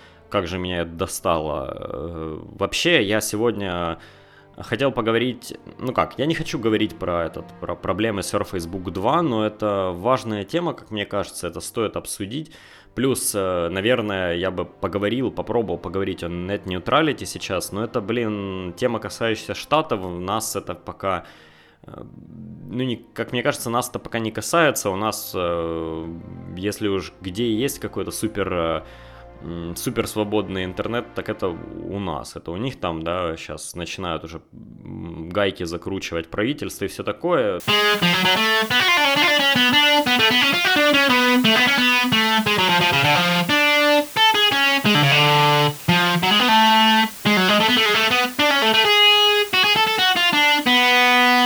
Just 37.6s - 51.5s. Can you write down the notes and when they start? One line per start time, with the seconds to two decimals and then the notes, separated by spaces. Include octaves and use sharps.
37.68 G#3
38.03 F3
38.13 F#3
38.25 F#3
38.37 A3
38.71 B3
38.80 F#4
38.88 F4
38.97 D4
39.05 C#4
39.16 D4
39.22 F4
39.27 D4
39.39 C#4
39.56 B3
39.73 D4
40.07 B3
40.19 A3
40.31 B3
40.41 C#4
40.53 F4
40.65 F#4
40.76 D4
40.94 C#4
41.09 B3
41.44 A3
41.55 B3
41.67 C#4
41.78 B3
42.12 A3
42.47 G#3
42.58 F#3
42.69 F3
42.81 F3
42.93 C#3
43.04 D3
43.15 F3
43.49 D4
44.17 A4
44.35 G#4
44.52 C#4
44.86 G#3
44.95 D3
45.03 C#3
45.12 D3
45.89 F3
46.23 F#3
46.31 G#3
46.40 B3
46.49 A3
47.26 G#3
47.37 F#3
47.48 G#3
47.60 A3
47.68 B3
47.77 A3
47.86 G#3
47.94 A3
48.11 B3
48.40 D4
48.51 C#4
48.62 A3
48.74 A3
48.85 G#4
49.54 F#4
49.64 G#4
49.76 A4
49.87 A4
49.99 F#4
50.17 F4
50.33 D4
50.67 B3